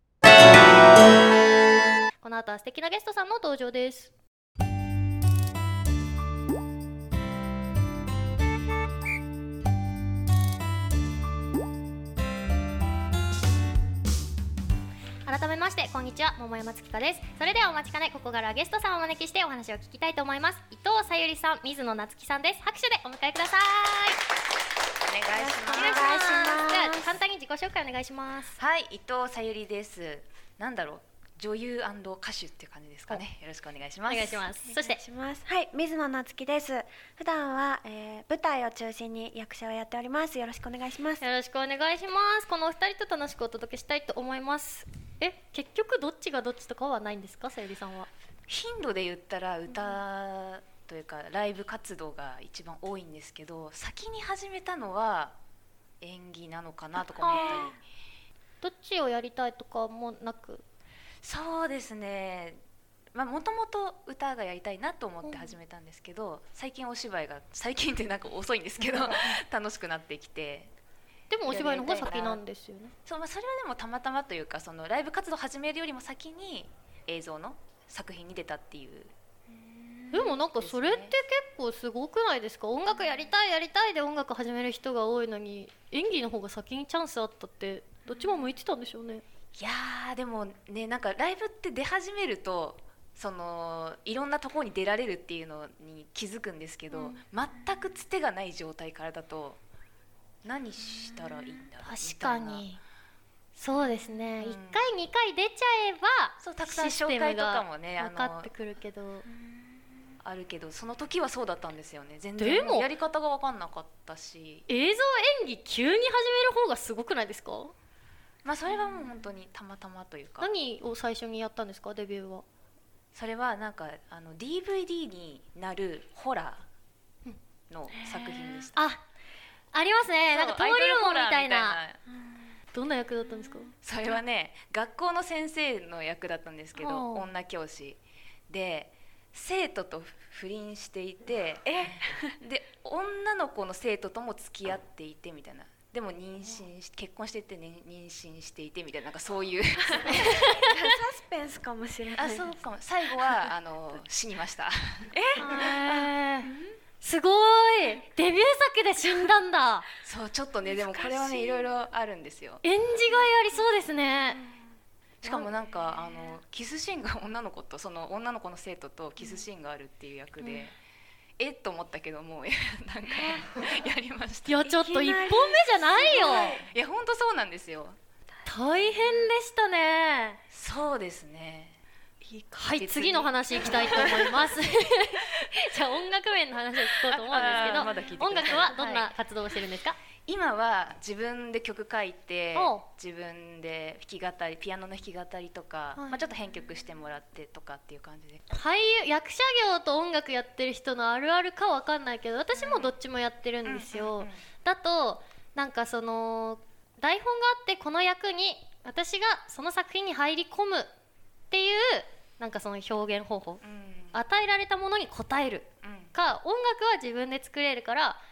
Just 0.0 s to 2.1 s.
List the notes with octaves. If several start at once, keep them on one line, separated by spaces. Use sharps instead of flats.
A4 C#5 E5 F#5 A5
A#2 F#3 C#4 E4
G4 B4 E5 A#5
A3 C#4
A5 B5